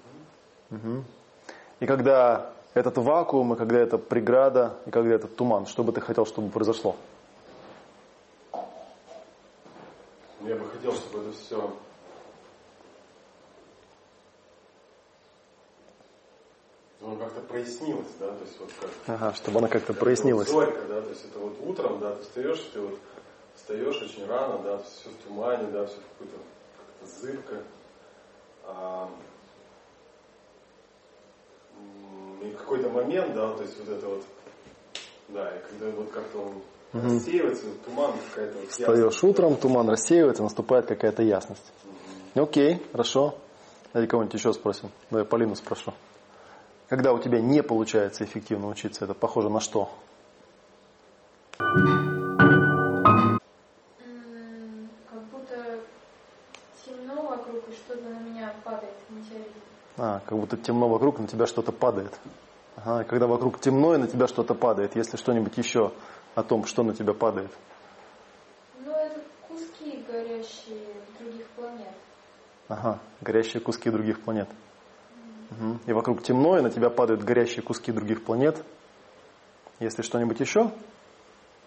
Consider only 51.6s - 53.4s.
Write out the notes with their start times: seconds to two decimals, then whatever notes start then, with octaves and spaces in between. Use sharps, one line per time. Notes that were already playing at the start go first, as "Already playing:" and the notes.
Already playing: D6 F#6
51.74 F#2 D3 F#3
52.39 F#2 D3 F#3 D6 F#6
53.05 A2 G3 A#3 C6 D#6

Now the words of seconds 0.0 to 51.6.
Угу. И когда этот вакуум, и когда это преграда, и когда этот туман, что бы ты хотел, чтобы произошло? Я бы хотел, чтобы это все ну, как-то прояснилось, да, то есть вот как... Ага, чтобы она как-то прояснилась. Вот зорька, да, то есть это вот утром, да, ты встаешь, ты вот встаешь очень рано, да, все в тумане, да, все какое-то как зыбко. А, и какой-то момент, да, то есть вот это вот, да, и когда вот как-то он угу. рассеивается, туман какая-то вот Встаешь ясность, утром, туман рассеивается, наступает какая-то ясность. Угу. Окей, хорошо. Давайте кого-нибудь еще спросим. Давай Полину спрошу. Когда у тебя не получается эффективно учиться, это похоже на что?